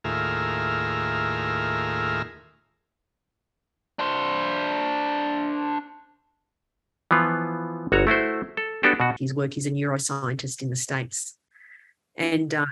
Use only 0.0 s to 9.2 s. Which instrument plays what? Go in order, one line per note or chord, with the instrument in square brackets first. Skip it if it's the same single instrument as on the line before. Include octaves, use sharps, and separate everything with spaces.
[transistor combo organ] D#2 A2 F4 G#4 A#4 E5
[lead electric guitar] D4 C5
[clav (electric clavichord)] E3 F3 B3 F4
G1 F#4 C#5 A#5
A3 E4 F#4 C5
A4
B3 D4 F#4 G4 A4
B2 F#4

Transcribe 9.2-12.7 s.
his work. He's a neuroscientist in the States. And uh,